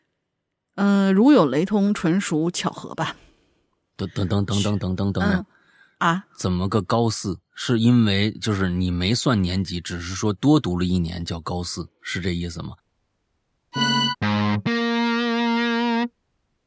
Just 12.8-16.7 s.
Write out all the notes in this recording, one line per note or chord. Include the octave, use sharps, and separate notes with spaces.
C#3 A3 A#3 B5 F#6
G#2
A#3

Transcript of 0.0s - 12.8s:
嗯，如有雷同，纯属巧合吧。等等等等等等等等。啊？怎么个高四？是因为就是你没算年级，只是说多读了一年叫高四，是这意思吗？